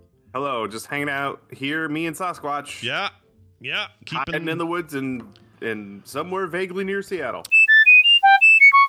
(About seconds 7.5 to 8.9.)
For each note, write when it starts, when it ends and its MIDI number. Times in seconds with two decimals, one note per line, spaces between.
7.52 7.64 100
7.68 7.82 93
7.86 8.00 99
8.03 8.17 101
8.23 8.35 79
8.41 8.58 100
8.60 8.71 97
8.72 8.83 85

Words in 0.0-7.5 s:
Hello, just hanging out here, me and Sasquatch. Yeah, yeah, hiding in the woods and and somewhere vaguely near Seattle.